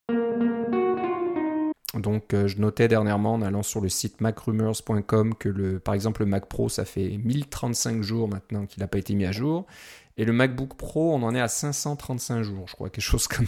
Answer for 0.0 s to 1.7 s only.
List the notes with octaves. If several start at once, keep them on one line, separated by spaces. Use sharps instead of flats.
A#3
A#3
F#4
F#4
F4
D#4